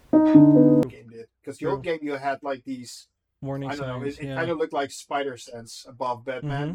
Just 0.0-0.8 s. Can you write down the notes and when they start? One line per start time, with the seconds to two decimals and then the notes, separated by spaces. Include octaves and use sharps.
0.13 D#4
0.34 D3
0.55 B3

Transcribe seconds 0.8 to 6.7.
old game did. Because the old game you had like these Warning I don't know. signs. It, it yeah. kind of looked like spider sense above Batman Mhm.